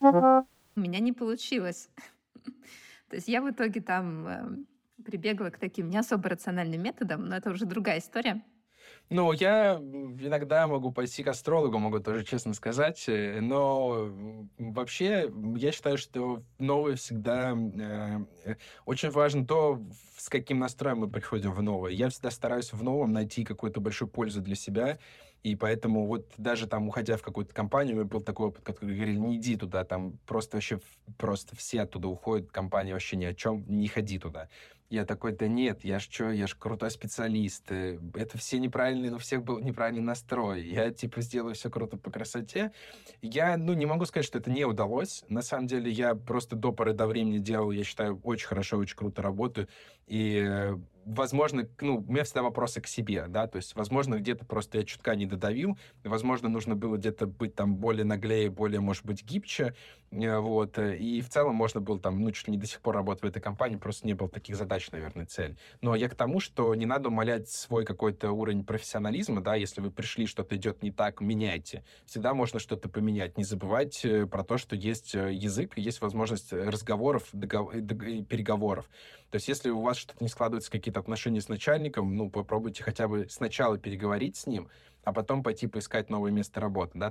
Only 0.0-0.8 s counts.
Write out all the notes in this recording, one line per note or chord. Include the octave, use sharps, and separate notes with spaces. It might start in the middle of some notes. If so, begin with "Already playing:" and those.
C#4
F3
C4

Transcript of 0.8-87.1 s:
меня не получилось. То есть я в итоге там э, прибегла к таким не особо рациональным методам, но это уже другая история. Ну, я иногда могу пойти к астрологу, могу тоже честно сказать, э, но вообще я считаю, что новое всегда... Э, очень важно то, с каким настроем мы приходим в новое. Я всегда стараюсь в новом найти какую-то большую пользу для себя, и поэтому вот даже там, уходя в какую-то компанию, у меня был такой опыт, который говорили, не иди туда, там просто вообще просто все оттуда уходят, компания вообще ни о чем, не ходи туда. Я такой, да нет, я ж что, я ж крутой специалист. Э, это все неправильные, у всех был неправильный настрой. Я, типа, сделаю все круто по красоте. Я, ну, не могу сказать, что это не удалось. На самом деле, я просто до поры до времени делал, я считаю, очень хорошо, очень круто работаю. И э, возможно, ну, у меня всегда вопросы к себе, да, то есть, возможно, где-то просто я чутка не додавил, возможно, нужно было где-то быть там более наглее, более, может быть, гибче, э, вот, и в целом можно было там, ну, чуть ли не до сих пор работать в этой компании, просто не было таких задач, наверное, цель. Но я к тому, что не надо умалять свой какой-то уровень профессионализма, да, если вы пришли, что-то идет не так, меняйте. Всегда можно что-то поменять. Не забывайте про то, что есть э, язык, есть возможность разговоров, договор, переговоров. То есть, если у вас что-то не складывается, какие-то какие-то отношения с начальником, ну, попробуйте хотя бы сначала переговорить с ним, а потом пойти поискать новое место работы, да,